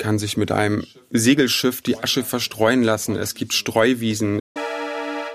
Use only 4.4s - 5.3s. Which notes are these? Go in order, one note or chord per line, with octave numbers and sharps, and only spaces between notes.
D4 A#4 D5 E5 G#5